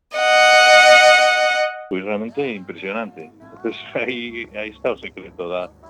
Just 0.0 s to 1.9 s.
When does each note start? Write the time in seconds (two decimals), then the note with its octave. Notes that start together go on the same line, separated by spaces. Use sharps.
0.16 D#5 F#5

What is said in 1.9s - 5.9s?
pois realmente é impresionante. Entonces, aí, aí está o secreto da,